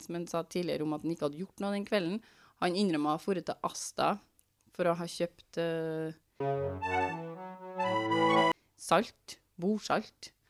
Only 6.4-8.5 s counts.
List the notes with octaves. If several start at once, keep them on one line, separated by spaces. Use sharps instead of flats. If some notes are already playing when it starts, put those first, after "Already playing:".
Already playing: C#3
F#2
F#2 A5
F#5
A5
E3
F#3
F#3
A5
A2 B5
E3 B5
C#6
B5